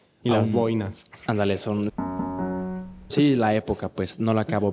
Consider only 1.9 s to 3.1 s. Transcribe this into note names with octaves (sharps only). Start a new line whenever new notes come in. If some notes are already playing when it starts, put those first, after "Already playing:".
F#2
F#2
F#3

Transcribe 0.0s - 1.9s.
Y las boinas. Ándale, son.